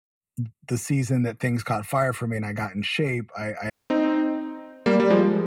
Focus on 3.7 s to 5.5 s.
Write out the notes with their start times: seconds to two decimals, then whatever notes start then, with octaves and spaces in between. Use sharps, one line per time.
3.90 C4 D#4
4.86 G3 A#3
5.00 G3
5.10 F3 G#3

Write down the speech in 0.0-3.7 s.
the season that things caught fire for me and I got in shape, I, I